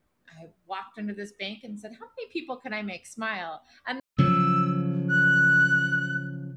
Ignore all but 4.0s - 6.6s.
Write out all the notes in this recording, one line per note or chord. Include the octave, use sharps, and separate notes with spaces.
C#3 F3 F#3 E6
F#6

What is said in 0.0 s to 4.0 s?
I walked into this bank and said, "How many people can I make smile?" And